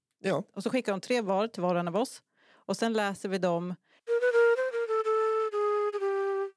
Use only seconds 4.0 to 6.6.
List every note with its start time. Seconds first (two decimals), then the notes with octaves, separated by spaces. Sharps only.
4.08 A#4
4.21 B4
4.32 A#4
4.57 C5
4.72 A#4
4.88 A4
5.05 A4
5.52 G#4
5.93 G#4
6.00 G4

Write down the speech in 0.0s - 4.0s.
Ja, Och så skickar de tre var till var och en av oss. Och sen läser vi dem,